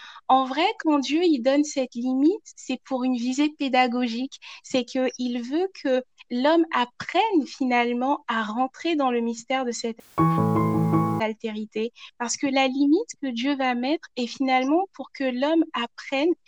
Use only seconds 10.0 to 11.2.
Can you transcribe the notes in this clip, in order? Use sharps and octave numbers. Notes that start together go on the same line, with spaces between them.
E3 C#6
A2
E3 C6
E3
E3 C#6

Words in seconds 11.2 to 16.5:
altérité, parce que la limite que Dieu va mettre est finalement pour que l'homme apprenne